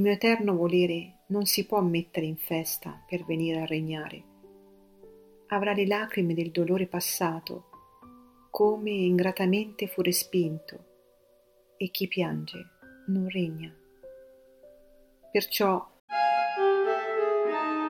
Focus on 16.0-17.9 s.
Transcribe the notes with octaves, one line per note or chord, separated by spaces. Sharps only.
F5 G#5
G4
A4 E5
G#4
D#4 A5